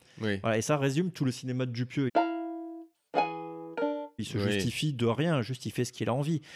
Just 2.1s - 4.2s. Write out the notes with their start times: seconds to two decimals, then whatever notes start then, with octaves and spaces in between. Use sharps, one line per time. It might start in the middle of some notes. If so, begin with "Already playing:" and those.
2.15 E4 F5 A#5
3.14 E3 G#4 F#5 G#5
3.77 D4 A#4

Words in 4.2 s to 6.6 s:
Il se Oui. justifie de rien, juste il fait ce qu'il a envie.